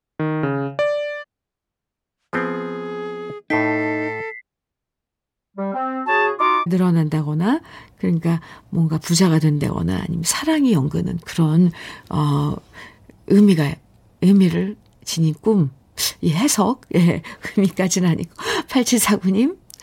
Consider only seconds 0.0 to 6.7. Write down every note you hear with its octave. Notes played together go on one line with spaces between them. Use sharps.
D#3
C#3
D5
F3 B3 C4 G#4
A2 D#4 A4 G5 B6 C7
G3
C4
C#3 F#4 G#4 A5
D#4 F4 F#4 D6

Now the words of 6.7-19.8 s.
늘어난다거나 그러니까 뭔가 부자가 된다거나 아니면 사랑이 연근는 그런 어 의미가 의미를 지닌 꿈. 이 해석, 예, 의미까지는 아니고. 8749님,